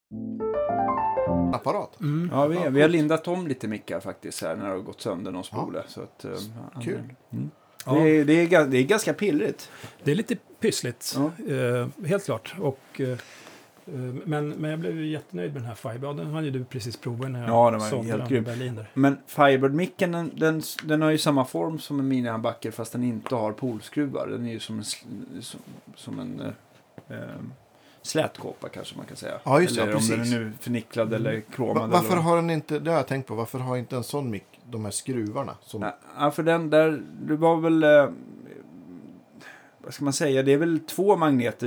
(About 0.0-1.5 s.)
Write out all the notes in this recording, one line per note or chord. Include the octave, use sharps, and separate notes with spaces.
A2 A3 C4
A4
D5
A2 G3 C4 F5
G5
C6
A5
C5
F2 C3 F3 C4 D5